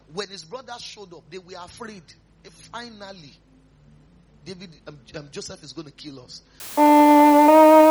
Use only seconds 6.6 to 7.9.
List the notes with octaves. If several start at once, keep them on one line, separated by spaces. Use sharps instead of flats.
D4
D#4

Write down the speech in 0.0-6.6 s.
When his brothers showed up, they were afraid. Finally, David, um, um, Joseph is going to kill us.